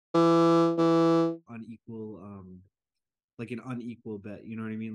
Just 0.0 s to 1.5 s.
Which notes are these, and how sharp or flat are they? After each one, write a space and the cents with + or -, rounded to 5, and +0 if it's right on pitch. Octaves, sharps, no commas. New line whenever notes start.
E3 +25
E3 +10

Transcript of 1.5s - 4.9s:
unequal um like an unequal bet. You know what I mean?